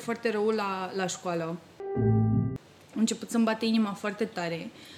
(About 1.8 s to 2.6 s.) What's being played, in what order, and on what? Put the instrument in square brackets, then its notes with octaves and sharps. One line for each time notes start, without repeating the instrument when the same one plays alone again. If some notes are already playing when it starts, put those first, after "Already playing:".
Already playing: [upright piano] G4
[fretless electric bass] A1 A2 A3 C4 [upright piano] G4
[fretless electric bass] C3 F3 C4